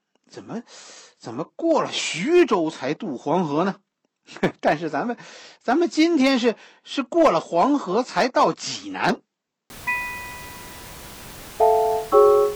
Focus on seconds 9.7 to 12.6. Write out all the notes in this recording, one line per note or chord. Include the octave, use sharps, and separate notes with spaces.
B5 B6 D#7
A4 E5 F5 G5 A5
F#4 G#4 C#5 G5 C#6 E6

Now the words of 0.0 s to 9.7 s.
怎么怎么过了徐州才渡黄河呢？但是咱们咱们今天是是过了黄河才到济南，